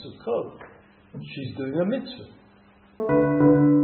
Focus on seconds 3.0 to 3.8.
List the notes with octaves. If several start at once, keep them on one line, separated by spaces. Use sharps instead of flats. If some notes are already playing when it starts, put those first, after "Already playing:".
Already playing: A3
D3 B4
D3 B4